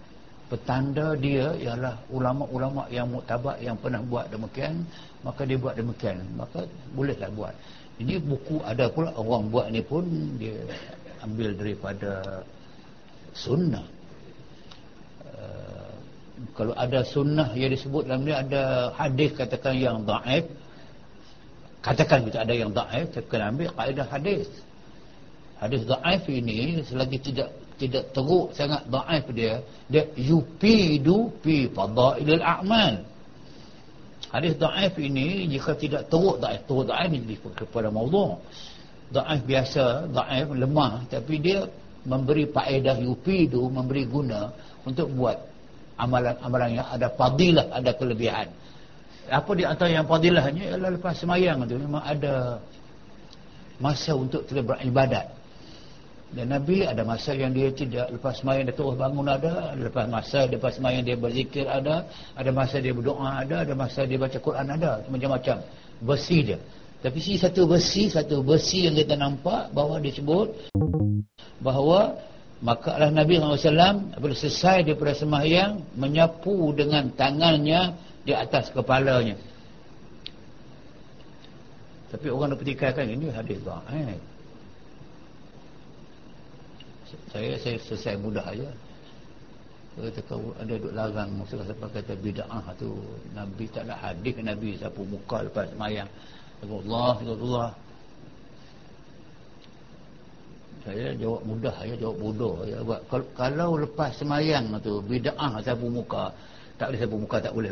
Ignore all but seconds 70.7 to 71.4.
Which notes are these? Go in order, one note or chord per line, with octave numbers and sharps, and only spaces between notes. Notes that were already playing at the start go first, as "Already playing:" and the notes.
G2
D#3
F2
D#3
G#2